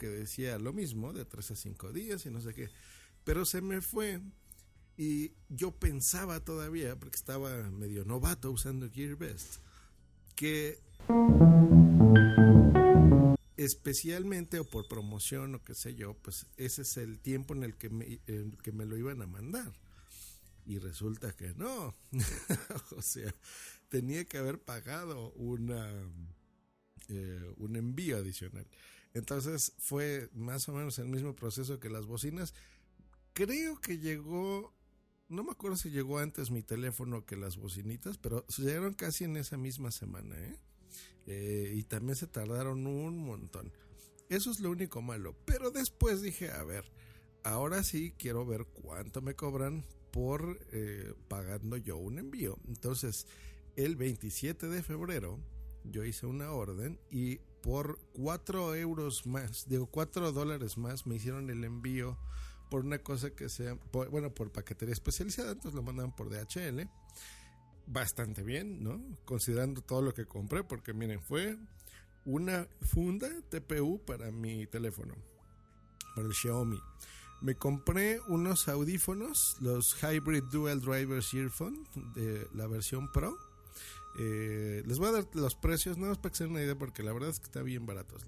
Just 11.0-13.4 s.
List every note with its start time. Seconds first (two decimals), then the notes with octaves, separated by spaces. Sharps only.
11.10 A#3
11.29 D2
11.41 E3
11.71 E2
12.00 A2
12.16 G6
12.38 A2
12.55 D2
12.75 F#4
12.95 D#2
13.12 C#3